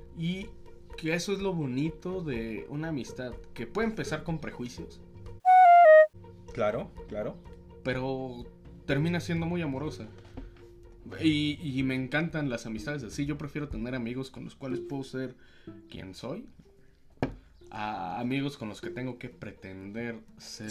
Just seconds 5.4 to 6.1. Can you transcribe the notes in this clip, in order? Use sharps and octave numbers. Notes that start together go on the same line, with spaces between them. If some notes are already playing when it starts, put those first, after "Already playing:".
F#5
F5
D#5